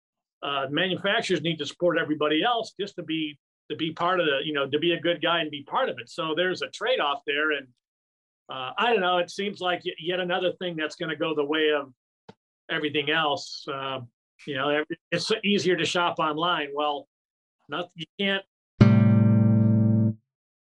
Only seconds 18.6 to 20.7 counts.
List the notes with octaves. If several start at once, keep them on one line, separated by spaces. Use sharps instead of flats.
A2 C3 G3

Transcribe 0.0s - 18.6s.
Uh, manufacturers need to support everybody else just to be to be part of the, you know, to be a good guy and be part of it. So there's a trade off there. And uh, I don't know, it seems like yet another thing that's going to go the way of everything else. Uh, you know, it's easier to shop online. Well, not, you can't,